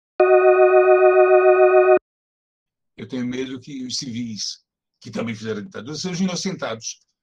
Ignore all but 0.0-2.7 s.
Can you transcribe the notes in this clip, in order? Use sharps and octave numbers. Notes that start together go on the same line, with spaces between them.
F#4 D#5